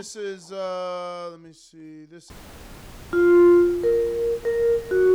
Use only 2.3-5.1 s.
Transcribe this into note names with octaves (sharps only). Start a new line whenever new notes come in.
F4
A#4
A#4
F#4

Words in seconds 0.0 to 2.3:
this is uh let me see. This